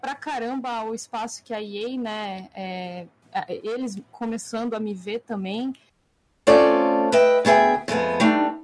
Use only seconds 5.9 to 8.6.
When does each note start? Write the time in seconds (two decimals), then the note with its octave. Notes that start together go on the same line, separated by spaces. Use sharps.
6.47 A3 C4 C#4 F4 A4 D5
7.12 B4 D#5 E5 G5
7.45 D2 B3 G#4 E5 G5
7.88 F2 G#3 A3 B3
8.20 G3 A3 D4 D#4